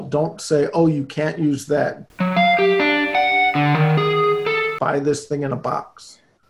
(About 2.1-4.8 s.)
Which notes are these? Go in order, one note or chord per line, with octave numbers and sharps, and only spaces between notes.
F#3
F5
G4
D4
F#5
D3
D#3
G#4
A4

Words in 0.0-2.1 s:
Don't say, oh, you can't use that.